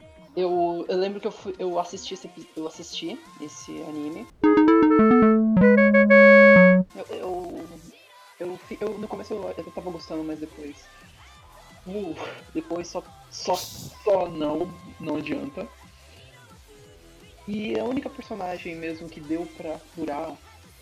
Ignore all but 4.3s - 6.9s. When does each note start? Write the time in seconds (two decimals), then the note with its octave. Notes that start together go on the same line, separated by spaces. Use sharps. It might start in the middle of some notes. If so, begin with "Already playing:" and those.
4.44 D#4 G#4
4.57 D#4
4.68 E4 A4
4.83 D#4
4.90 A4
4.99 A3
5.11 B3
5.22 A3
5.57 F#3
5.61 G#3 B4
5.78 C#5
5.94 C#5
6.10 C#5
6.56 F#3